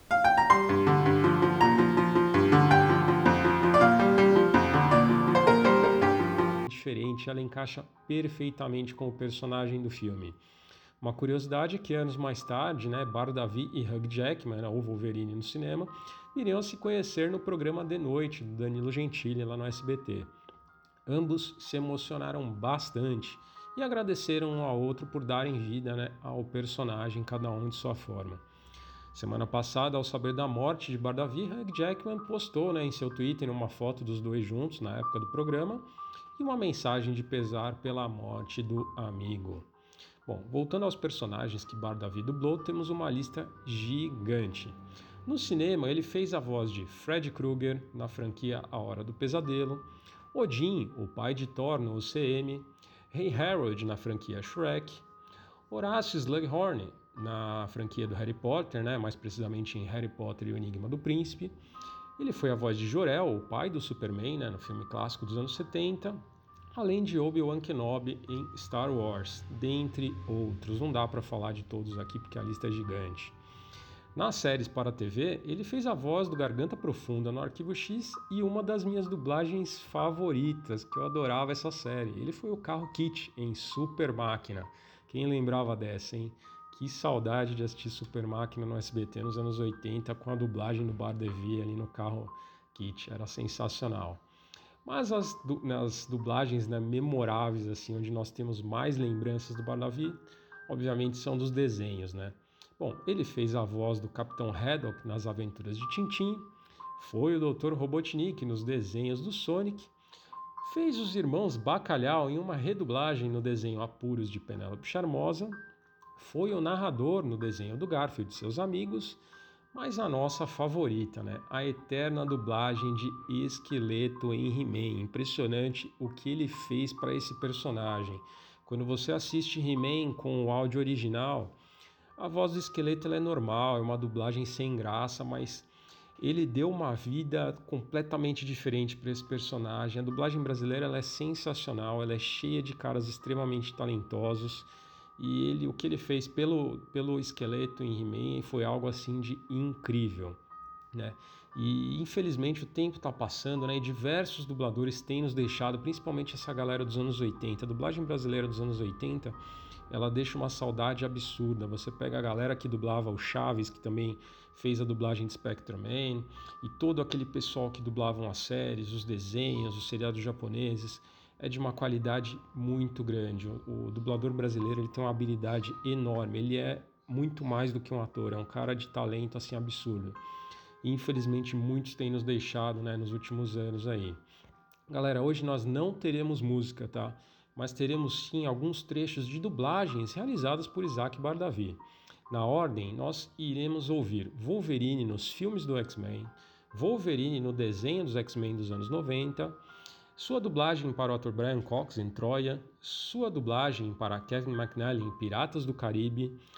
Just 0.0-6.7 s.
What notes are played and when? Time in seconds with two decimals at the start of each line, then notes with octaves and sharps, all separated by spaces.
0.11 F5
0.24 G5
0.37 A#5
0.50 G3 C6
0.69 G2
0.87 D3
1.06 G2
1.24 F3
1.42 F3
1.61 A#2 A#5
1.78 F3
1.97 F3
2.15 F3
2.34 G2
2.52 D3
2.71 G2 G5
2.89 F3
3.08 F3
3.26 F2
3.44 F3
3.63 F3
3.74 D5
3.80 A#2 F5
3.99 G3
4.18 G3
4.36 F3
4.54 F2
4.73 D3
4.91 A#2 D5
5.09 F3
5.27 F3
5.35 C5
5.46 A#2 A#4
5.64 G3 C5
5.83 G3 A#4
6.01 G2 G4
6.19 F3
6.38 F3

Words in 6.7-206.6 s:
diferente, ela encaixa perfeitamente com o personagem do filme. Uma curiosidade é que anos mais tarde, né, Bardavi e Hugh Jackman, ou Wolverine no cinema, iriam se conhecer no programa De Noite, do Danilo Gentili, lá no SBT. Ambos se emocionaram bastante e agradeceram um ao outro por darem vida né, ao personagem, cada um de sua forma. Semana passada, ao saber da morte de Bardavi, Hugh Jackman postou né, em seu Twitter uma foto dos dois juntos na época do programa e uma mensagem de pesar pela morte do amigo. Bom, voltando aos personagens que Bardavi dublou, temos uma lista gigante. No cinema, ele fez a voz de Fred Krueger na franquia A Hora do Pesadelo, Odin, o pai de Thor no UCM, Rei Harold na franquia Shrek, Horácio Slughorn na franquia do Harry Potter, né, mais precisamente em Harry Potter e o Enigma do Príncipe. Ele foi a voz de Jor-El, o pai do Superman, né, no filme clássico dos anos 70, além de Obi-Wan Kenobi em Star Wars, dentre outros. Não dá para falar de todos aqui porque a lista é gigante. Nas séries para a TV, ele fez a voz do Garganta Profunda no Arquivo X e uma das minhas dublagens favoritas, que eu adorava essa série. Ele foi o carro Kit em Super Máquina. Quem lembrava dessa, hein? Que saudade de assistir Super Máquina no SBT nos anos 80 com a dublagem do Bar Devi ali no carro Kit. Era sensacional. Mas as, du nas dublagens né, memoráveis, assim, onde nós temos mais lembranças do Barnavi, obviamente são dos desenhos, né? Bom, ele fez a voz do Capitão Haddock nas aventuras de Tintin, foi o Dr. Robotnik nos desenhos do Sonic, fez os irmãos Bacalhau em uma redublagem no desenho Apuros de Penélope Charmosa, foi o narrador no desenho do Garfield e seus amigos, mas a nossa favorita, né? A eterna dublagem de Esqueleto em He-Man. Impressionante o que ele fez para esse personagem. Quando você assiste He-Man com o áudio original, a voz do esqueleto é normal, é uma dublagem sem graça, mas ele deu uma vida completamente diferente para esse personagem. A dublagem brasileira é sensacional, ela é cheia de caras extremamente talentosos e ele o que ele fez pelo, pelo esqueleto em He-Man foi algo assim de incrível. Né? E infelizmente o tempo está passando, né? E diversos dubladores têm nos deixado, principalmente essa galera dos anos 80. A dublagem brasileira dos anos 80 ela deixa uma saudade absurda. Você pega a galera que dublava o Chaves, que também fez a dublagem de Spectrum-Man, e todo aquele pessoal que dublavam as séries, os desenhos, os seriados japoneses, é de uma qualidade muito grande. O, o dublador brasileiro ele tem uma habilidade enorme, ele é muito mais do que um ator, é um cara de talento assim absurdo. Infelizmente muitos têm nos deixado, né, nos últimos anos aí. Galera, hoje nós não teremos música, tá? mas teremos sim alguns trechos de dublagens realizadas por Isaac Bardavi. Na ordem, nós iremos ouvir Wolverine nos filmes do X-Men, Wolverine no desenho dos X-Men dos anos 90, sua dublagem para o ator Brian Cox em Troia, sua dublagem para Kevin McNally em Piratas do Caribe,